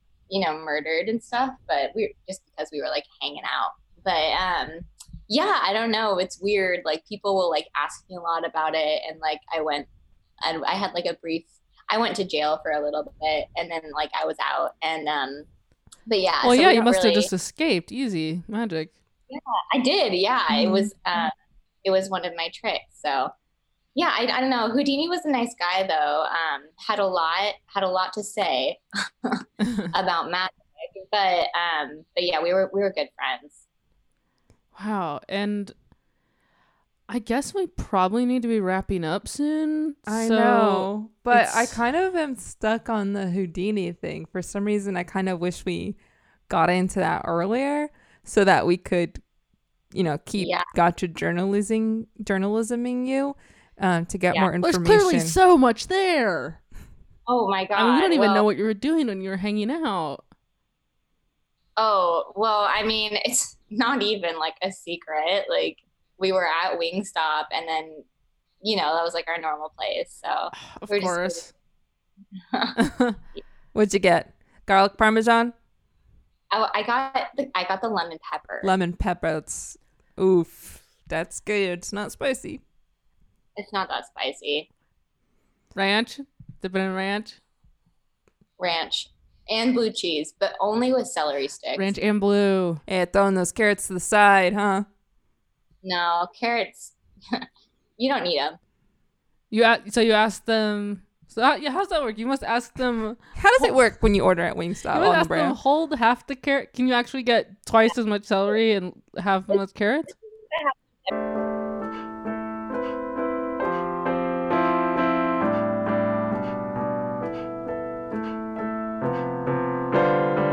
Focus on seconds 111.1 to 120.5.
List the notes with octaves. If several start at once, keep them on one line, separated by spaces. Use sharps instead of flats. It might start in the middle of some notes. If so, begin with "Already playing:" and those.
Already playing: A3 D4 G4 C5 E5
A3 D4 G4 C5 E5
A3 E4 A4
A3 E4 A4
C4 E4 B4
C4 E4 B4
F3 C4 G4 C5
F3 C4 G4 C5
F3 C4 E4
F3 C4 E4
A2 G3 D4
A2 G3 D4
B2 G3 D4
B2 G3 D4
B3 E4 A4 E5
B3 E4 A4 E5
A3 E4 A4 E5
A3 E4 A4 E5
C3 F3 B3
C3 F3 B3
D3 G3 B3 F4 C5
D3 G3